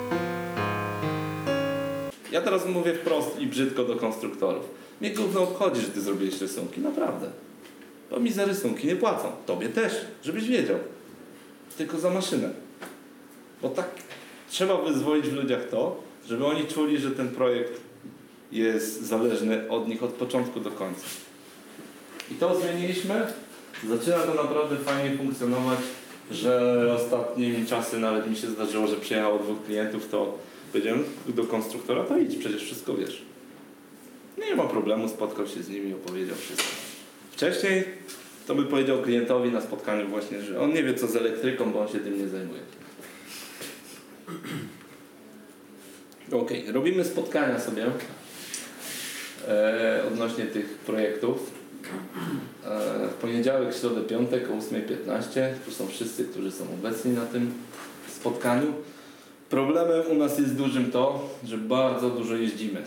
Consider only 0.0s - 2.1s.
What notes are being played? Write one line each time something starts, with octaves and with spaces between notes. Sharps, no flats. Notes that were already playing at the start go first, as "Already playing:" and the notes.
Already playing: G#2 B3
F3
G#2
D#3
C#4